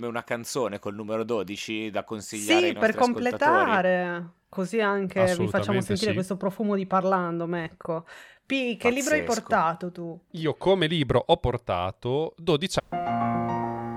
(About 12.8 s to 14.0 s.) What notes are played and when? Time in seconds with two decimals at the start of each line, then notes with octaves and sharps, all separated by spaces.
12.92 F3 F5
13.06 A#2 F5
13.21 A#2 C#6
13.34 F3
13.49 F3 A#5
13.63 A#2
13.78 A#2